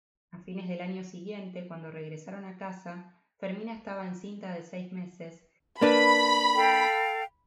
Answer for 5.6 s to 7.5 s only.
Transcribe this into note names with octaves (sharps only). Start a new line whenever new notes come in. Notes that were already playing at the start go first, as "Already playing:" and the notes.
A#3 D4 B4 B5
A4 F5 G5